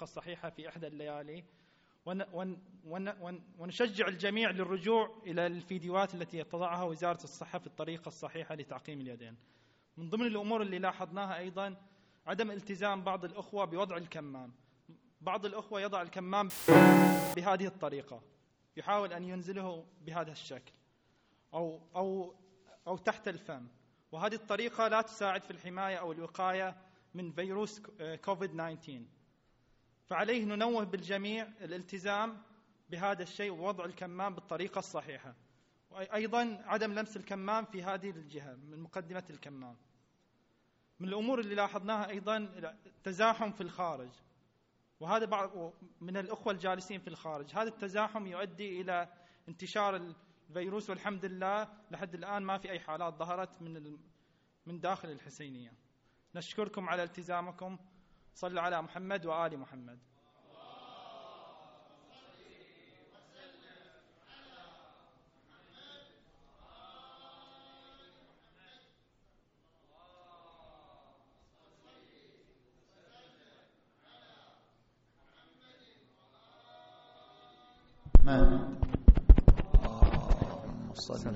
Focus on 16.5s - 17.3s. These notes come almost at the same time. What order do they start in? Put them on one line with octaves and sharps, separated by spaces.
E3 D3 F#3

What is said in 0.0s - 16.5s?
الصحيحة في إحدى الليالي. ون ون ون ونشجع الجميع للرجوع إلى الفيديوهات التي تضعها وزارة الصحة في الطريقة الصحيحة لتعقيم اليدين. من ضمن الأمور اللي لاحظناها أيضا عدم التزام بعض الأخوة بوضع الكمام. بعض الأخوة يضع الكمام